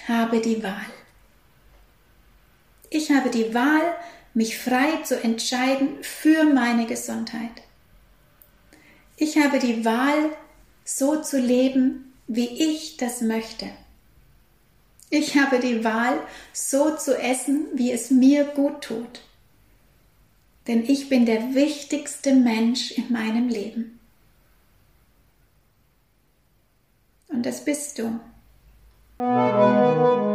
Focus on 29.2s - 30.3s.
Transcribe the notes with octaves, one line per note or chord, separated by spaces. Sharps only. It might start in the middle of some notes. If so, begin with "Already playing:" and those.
Already playing: B3
B2
A4
G#3
B4
B3
D#3 B4
B3
B4
G#3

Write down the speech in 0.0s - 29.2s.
habe die Wahl. Ich habe die Wahl, mich frei zu entscheiden für meine Gesundheit. Ich habe die Wahl, so zu leben, wie ich das möchte. Ich habe die Wahl, so zu essen, wie es mir gut tut. Denn ich bin der wichtigste Mensch in meinem Leben. Und das bist du.